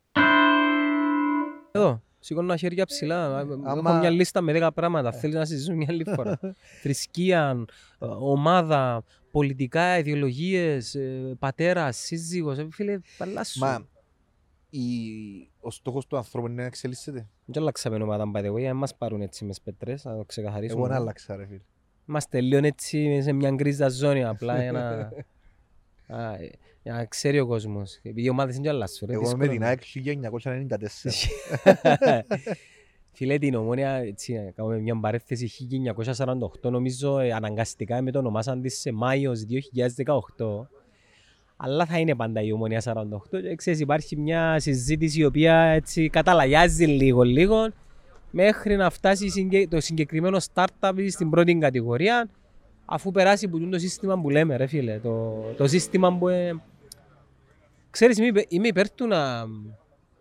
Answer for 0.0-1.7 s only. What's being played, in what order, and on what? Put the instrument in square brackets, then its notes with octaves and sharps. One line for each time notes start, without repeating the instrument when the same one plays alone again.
[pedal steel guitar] D4 E4 C5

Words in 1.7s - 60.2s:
Εδώ, σηκώνω ένα χέρια ψηλά. Άμα... Έχω μια λίστα με 10 πράγματα. Θέλεις να συζητήσουμε μια άλλη φορά. Θρησκεία, ομάδα, πολιτικά, ιδεολογίες, ε, πατέρα, σύζυγος. Ε, φίλε, παλάσου. Μα η... ο στόχος του ανθρώπου είναι να εξελίσσεται. Δεν αλλάξαμε ομάδα, by the way. Αν μας πάρουν έτσι μες σπέτρε, να το ξεκαθαρίσουμε. Εγώ να άλλαξα, ρε φίλε. Είμαστε λίγο έτσι σε μια γκρίζα ζώνη απλά για να. Για να ξέρει ο κόσμος. Επειδή οι ομάδες είναι και αλλάσουν. Εγώ με την ΑΕΚ 1994. Φίλε την ομόνια, έτσι, κάνουμε μια παρέθεση 1948 νομίζω ε, αναγκαστικά με το ονομάσαν της σε Μάιος 2018. Αλλά θα είναι πάντα η ομόνια 48 και ξέρεις υπάρχει μια συζήτηση η οποία έτσι καταλαγιάζει λίγο λίγο μέχρι να φτάσει το συγκεκριμένο startup στην πρώτη κατηγορία αφού περάσει που το σύστημα που λέμε ρε φίλε, το, το σύστημα που ε, ξέρεις είμαι, είμαι υπέρ του να,